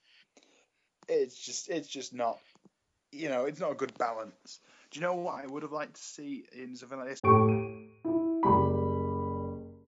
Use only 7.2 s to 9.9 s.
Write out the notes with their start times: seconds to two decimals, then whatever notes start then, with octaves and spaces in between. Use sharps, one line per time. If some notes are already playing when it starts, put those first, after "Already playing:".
7.23 A2 G4 C#6 D7
7.49 D#7
8.05 E4
8.43 F#1 G3 G4 B5